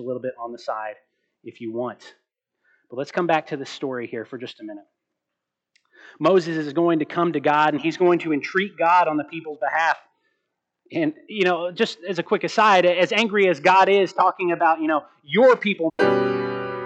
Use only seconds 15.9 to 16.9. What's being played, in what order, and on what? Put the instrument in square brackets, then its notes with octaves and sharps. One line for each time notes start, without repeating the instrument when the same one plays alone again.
[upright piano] B2 G3 C#4 G4 B4